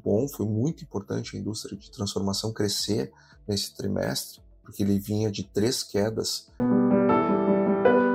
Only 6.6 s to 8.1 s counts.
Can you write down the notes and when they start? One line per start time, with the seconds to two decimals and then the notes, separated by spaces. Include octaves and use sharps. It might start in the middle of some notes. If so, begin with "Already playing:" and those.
Already playing: B2 B3
6.71 G3
6.91 G3
7.09 E3 A4
7.29 G3
7.47 G3
7.67 G3
7.85 B3 B4